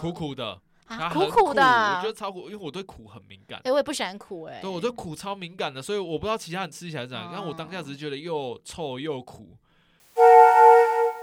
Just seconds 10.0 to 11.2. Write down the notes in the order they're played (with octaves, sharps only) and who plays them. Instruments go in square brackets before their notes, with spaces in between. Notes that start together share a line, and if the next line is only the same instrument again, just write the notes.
[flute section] A#4 F#5 A5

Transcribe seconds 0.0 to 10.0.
苦苦的。啊、苦苦的，我觉得超苦，因为我对苦很敏感。哎、欸，我也不喜欢苦、欸，哎，对，我对苦超敏感的，所以我不知道其他人吃起来怎样。但、哦、我当下只是觉得又臭又苦。